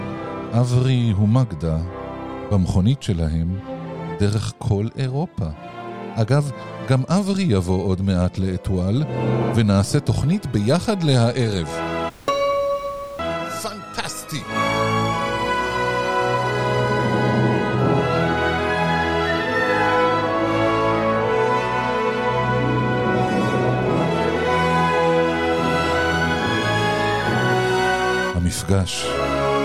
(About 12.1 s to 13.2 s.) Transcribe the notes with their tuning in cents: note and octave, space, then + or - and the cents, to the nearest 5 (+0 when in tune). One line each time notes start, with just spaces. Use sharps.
C#5 +30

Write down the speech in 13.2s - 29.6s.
פנטסטי! המפגש